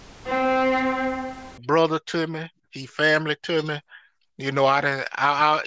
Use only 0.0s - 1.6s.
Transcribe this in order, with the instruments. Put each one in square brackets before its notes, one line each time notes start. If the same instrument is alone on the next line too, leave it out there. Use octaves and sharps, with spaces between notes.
[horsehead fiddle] C4